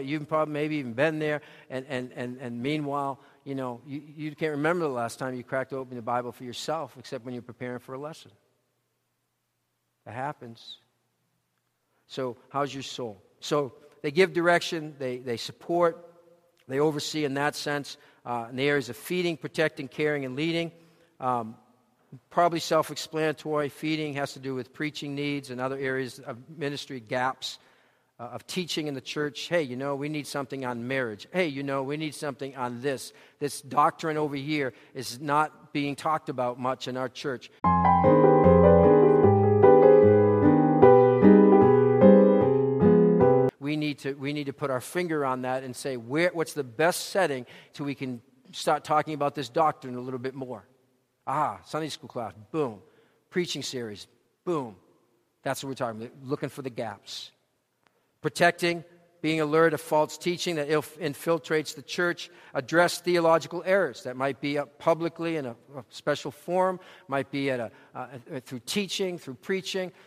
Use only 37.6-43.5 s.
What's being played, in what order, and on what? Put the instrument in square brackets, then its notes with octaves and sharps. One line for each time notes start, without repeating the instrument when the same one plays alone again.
[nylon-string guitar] F2 [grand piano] G#5 C6
[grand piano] G5 B5
[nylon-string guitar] D#3 B3 D4 [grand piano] G#4 C5
[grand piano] G4 B4
[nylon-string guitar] F2 [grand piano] G#4 C5
[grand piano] B4 D5
[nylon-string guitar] D#3 B3 D4 [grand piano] G#4
[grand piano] G4
[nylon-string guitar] G#2 [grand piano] G4
[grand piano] G#4
[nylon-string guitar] D#3 B3 D4 [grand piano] G4 B4
[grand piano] G#4 C5
[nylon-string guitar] G#2
D#3 B3 D4
[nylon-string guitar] B2 [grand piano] G4 B4
[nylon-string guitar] G3 C4 D#4 [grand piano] G#4
[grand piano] G4
[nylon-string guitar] B2 [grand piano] G#4
[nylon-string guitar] G3 C4 D#4 [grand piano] G#4 C5
[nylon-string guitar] C3 [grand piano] G#4
[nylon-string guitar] F3 G#3 B3 [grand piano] G#4
[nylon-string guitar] C3 [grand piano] G4 B4